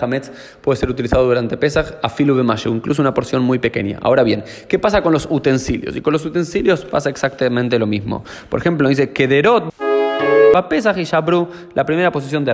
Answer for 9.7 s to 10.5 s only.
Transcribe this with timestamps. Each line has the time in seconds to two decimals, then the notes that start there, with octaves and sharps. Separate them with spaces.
9.81 C#4 E4 G#4
10.19 D3 E4 C#5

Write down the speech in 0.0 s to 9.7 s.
Hametz puede ser utilizado durante Pesach a filo de mayo, incluso una porción muy pequeña. Ahora bien, ¿qué pasa con los utensilios? Y con los utensilios pasa exactamente lo mismo. Por ejemplo, dice que Derot